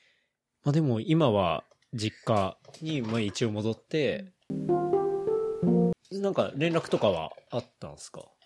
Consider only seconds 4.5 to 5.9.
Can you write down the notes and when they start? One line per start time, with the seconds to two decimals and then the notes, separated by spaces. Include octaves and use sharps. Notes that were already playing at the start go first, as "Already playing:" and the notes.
Already playing: D#3 G3 C4
4.69 F4
4.93 G4
5.27 A4
5.63 F3 A#3